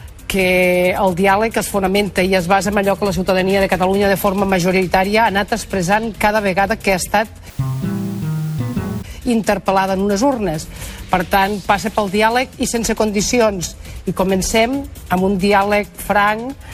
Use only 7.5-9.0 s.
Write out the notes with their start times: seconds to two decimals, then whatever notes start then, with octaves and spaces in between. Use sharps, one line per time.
7.59 C3
7.82 A2 E3 G3
8.22 D#3
8.58 A#2 B3
8.76 E2 A2 F#3 G#3